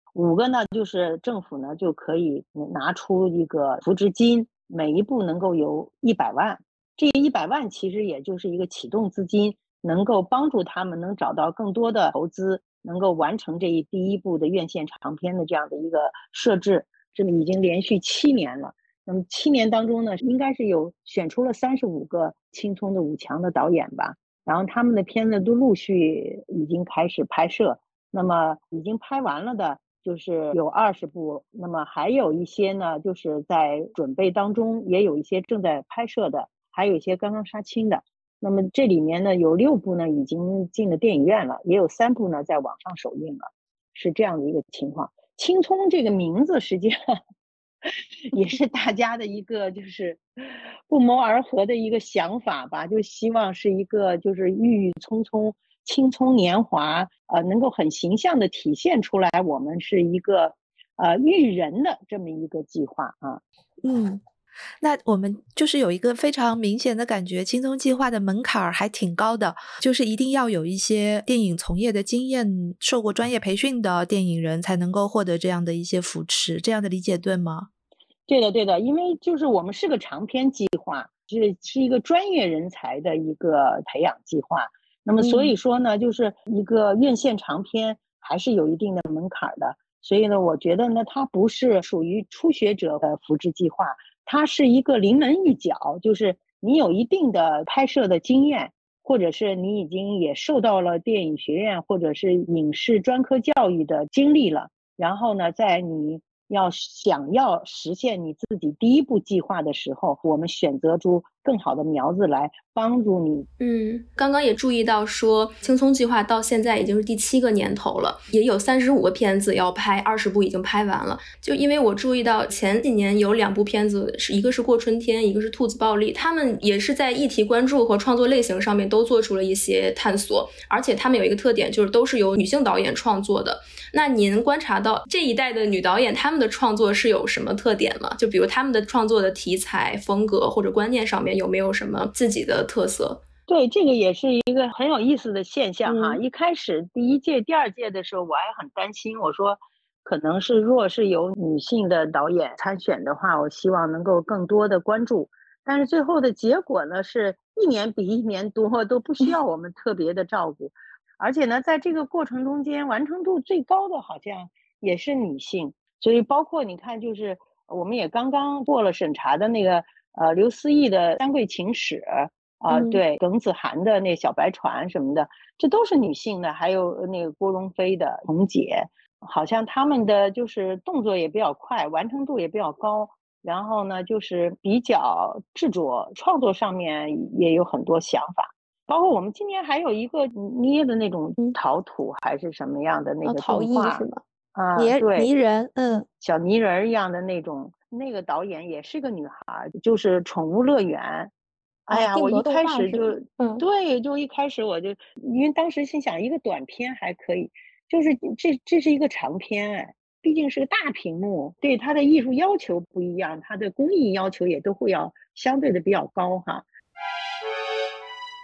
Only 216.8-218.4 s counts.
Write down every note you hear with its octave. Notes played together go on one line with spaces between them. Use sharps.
F5 G5 G#5 B5
A4 C#5 F#5 G5 D#6
B5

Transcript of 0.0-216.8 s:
五个呢就是政府呢就可以拿出一个扶植金，每一步能够有一百万。这一百万其实也就是一个启动资金。能够帮助他们能找到更多的投资，能够完成这一第一部的院线长片的这样的一个设置，这里已经连续七年了。那么七年当中呢，应该是有选出了三十五个青葱的五强的导演吧，然后他们的片子都陆续已经开始拍摄。那么已经拍完了的，就是有二十部，那么还有一些呢，就是在准备当中，也有一些正在拍摄的，还有一些刚刚杀青的。那么这里面呢，有六部呢已经进了电影院了，也有三部呢在网上首映了，是这样的一个情况。青葱这个名字实际上也是大家的一个就是不谋而合的一个想法吧，就希望是一个就是郁郁葱葱、青葱年华，呃，能够很形象的体现出来我们是一个呃育人的这么一个计划啊。嗯。那我们就是有一个非常明显的感觉，青葱计划的门槛儿还挺高的，就是一定要有一些电影从业的经验、受过专业培训的电影人才能够获得这样的一些扶持，这样的理解对吗？对的，对的，因为就是我们是个长篇计划，是是一个专业人才的一个培养计划，那么所以说呢，就是一个院线长片还是有一定的门槛的，所以呢，我觉得呢，它不是属于初学者的扶持计划。它是一个临门一脚，就是你有一定的拍摄的经验，或者是你已经也受到了电影学院或者是影视专科教育的经历了，然后呢，在你。要想要实现你自己第一步计划的时候，我们选择出更好的苗子来帮助你。嗯，刚刚也注意到说，青葱计划到现在已经是第七个年头了，也有三十五个片子要拍，二十部已经拍完了。就因为我注意到前几年有两部片子，是一个是过春天，一个是兔子暴力，他们也是在议题关注和创作类型上面都做出了一些探索，而且他们有一个特点，就是都是由女性导演创作的。那您观察到这一代的女导演，她们的创作是有什么特点吗？就比如她们的创作的题材、风格或者观念上面有没有什么自己的特色？对，这个也是一个很有意思的现象哈。一开始第一届、第二届的时候，我还很担心，我说可能是若是有女性的导演参选的话，我希望能够更多的关注。但是最后的结果呢，是一年比一年多，都不需要我们特别的照顾，而且呢，在这个过程中间，完成度最高的好像也是女性。所以包括你看，就是我们也刚刚过了审查的那个呃刘思义的《三桂情史》啊，对耿子涵的那小白船什么的，这都是女性的，还有那个郭荣飞的《红姐》，好像他们的就是动作也比较快，完成度也比较高。然后呢，就是比较执着创作上面也有很多想法，包括我们今年还有一个捏的那种陶土还是什么样的那个陶艺是吗？啊，泥人，嗯，小泥人儿一样的那种，那个导演也是个女孩，就是《宠物乐园》。哎呀，我一开始就，嗯，对，就一开始我就，因为当时心想一个短片还可以，就是这这是一个长片哎。毕竟是个大屏幕，对它的艺术要求不一样，它的工艺要求也都会要相对的比较高哈。